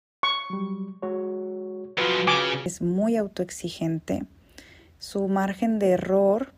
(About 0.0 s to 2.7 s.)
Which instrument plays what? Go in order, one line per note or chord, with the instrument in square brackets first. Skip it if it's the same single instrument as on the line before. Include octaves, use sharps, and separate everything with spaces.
[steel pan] C#6
[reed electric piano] F#3 G3
G#3 F#4 C#5
[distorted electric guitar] F#2 F3 [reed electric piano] F4 F#4 B4
[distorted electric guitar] C#3 [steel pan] G#5 D6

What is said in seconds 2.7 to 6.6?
es muy autoexigente. Su margen de error